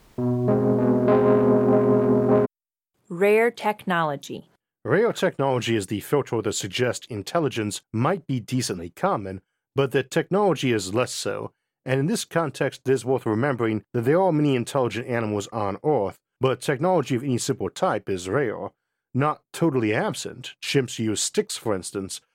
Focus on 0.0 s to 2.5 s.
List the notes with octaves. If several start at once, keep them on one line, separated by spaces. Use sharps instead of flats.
B2
G#3 C4
B2
G#3 C4
B2
G#3 C4
B2
G#3 C4